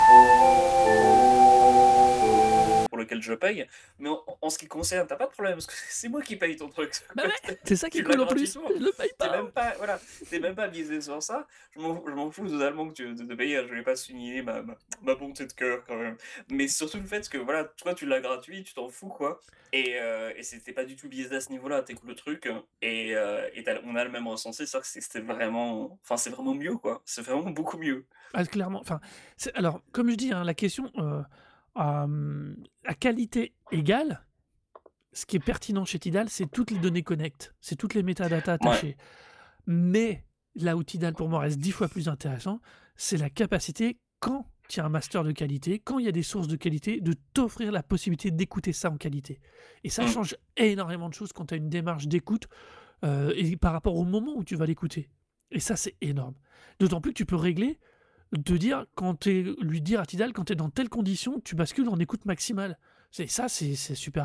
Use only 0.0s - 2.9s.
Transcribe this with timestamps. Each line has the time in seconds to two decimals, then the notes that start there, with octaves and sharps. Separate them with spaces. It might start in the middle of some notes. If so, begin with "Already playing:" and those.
Already playing: A5
0.08 B2
0.23 B2
0.37 F3 G5
0.53 F3
0.68 F3
0.84 A2 A5
0.98 B2 G5
1.13 B2
1.29 B2
1.44 B2
1.58 B2 G5
1.73 B2
1.89 B2
2.05 B2
2.20 A2
2.34 A2
2.50 E3
2.64 A2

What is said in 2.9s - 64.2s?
pour lequel je paye. Mais en, en ce qui concerne, t'as pas de problème, parce que c'est moi qui paye ton truc. Bah ouais, c'est ça qui l'as en plus. Je le paye T'es pas. même pas, voilà, t'es même pas misé sur ça. Je m'en, fous totalement que tu, de, de payer. Je vais pas souligner ma, ma, ma bonté de cœur quand même. Mais surtout le fait que voilà, toi tu l'as gratuit, tu t'en fous quoi. Et, euh, et c'était pas du tout biaisé à ce niveau-là. T'écoutes le truc et, euh, et on a le même ressenti. C'est que c'était vraiment, enfin c'est vraiment mieux quoi. C'est vraiment beaucoup mieux. Ah, clairement. Enfin, c'est- alors, comme je dis, hein, la question, euh, euh, à qualité égale, ce qui est pertinent chez Tidal, c'est toutes les données connect, c'est toutes les métadatas attachées. Mais là où Tidal, pour moi, reste dix fois plus intéressant, c'est la capacité, quand il y a un master de qualité, quand il y a des sources de qualité, de t'offrir la possibilité d'écouter ça en qualité. Et ça Mm. change énormément de choses quand tu as une démarche d'écoute euh, et par rapport au moment où tu vas l'écouter. Et ça, c'est énorme. D'autant plus que tu peux régler de dire quand tu lui dire à Tidal quand tu es dans telle condition, tu bascules en écoute maximale. C'est ça, c'est super